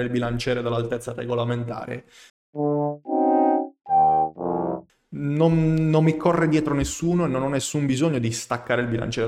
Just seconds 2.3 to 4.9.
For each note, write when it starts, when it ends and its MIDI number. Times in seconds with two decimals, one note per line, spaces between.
2.57 2.89 50
3.08 3.63 60
3.08 3.63 61
3.08 3.63 63
3.08 3.63 66
3.08 3.63 78
3.08 3.63 79
3.88 4.23 39
3.88 4.23 79
4.38 4.74 36
4.38 4.74 41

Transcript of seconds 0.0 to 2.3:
il bilanciere dall'altezza regolamentare,